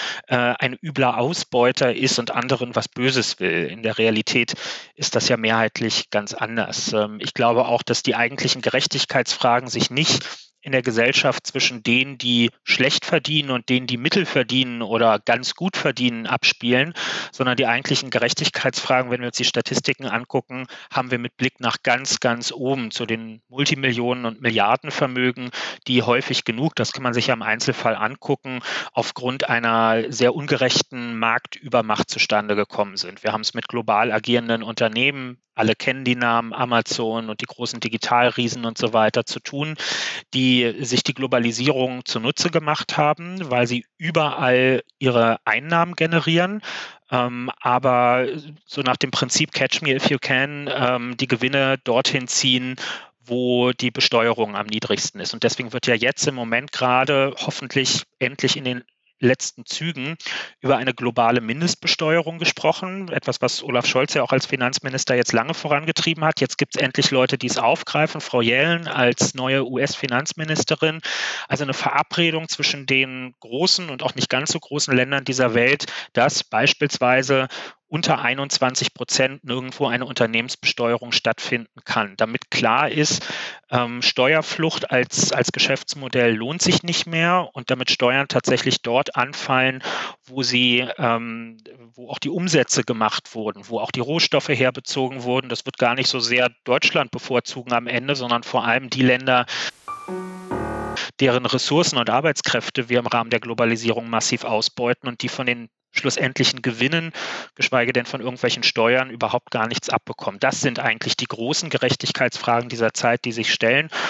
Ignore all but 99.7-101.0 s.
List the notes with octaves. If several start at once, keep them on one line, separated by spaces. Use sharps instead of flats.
D6
F#3
D1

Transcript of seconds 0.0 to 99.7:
äh, ein übler Ausbeuter ist und anderen was Böses will. In der Realität ist das ja mehrheitlich ganz anders. Ähm, ich glaube auch, dass die eigentlichen Gerechtigkeitsfragen sich nicht in der Gesellschaft zwischen denen, die schlecht verdienen und denen, die mittel verdienen oder ganz gut verdienen, abspielen, sondern die eigentlichen Gerechtigkeitsfragen, wenn wir uns die Statistiken angucken, haben wir mit Blick nach ganz, ganz oben zu den Multimillionen und Milliardenvermögen, die häufig genug, das kann man sich ja im Einzelfall angucken, aufgrund einer sehr ungerechten Marktübermacht zustande gekommen sind. Wir haben es mit global agierenden Unternehmen alle kennen die Namen Amazon und die großen Digitalriesen und so weiter zu tun, die sich die Globalisierung zunutze gemacht haben, weil sie überall ihre Einnahmen generieren. Ähm, aber so nach dem Prinzip Catch Me If You Can ähm, die Gewinne dorthin ziehen, wo die Besteuerung am niedrigsten ist. Und deswegen wird ja jetzt im Moment gerade hoffentlich endlich in den letzten Zügen über eine globale Mindestbesteuerung gesprochen. Etwas, was Olaf Scholz ja auch als Finanzminister jetzt lange vorangetrieben hat. Jetzt gibt es endlich Leute, die es aufgreifen. Frau Yellen als neue US-Finanzministerin. Also eine Verabredung zwischen den großen und auch nicht ganz so großen Ländern dieser Welt, dass beispielsweise unter 21 Prozent nirgendwo eine Unternehmensbesteuerung stattfinden kann. Damit klar ist, ähm, Steuerflucht als, als Geschäftsmodell lohnt sich nicht mehr und damit Steuern tatsächlich dort anfallen, wo sie, ähm, wo auch die Umsätze gemacht wurden, wo auch die Rohstoffe herbezogen wurden. Das wird gar nicht so sehr Deutschland bevorzugen am Ende, sondern vor allem die Länder,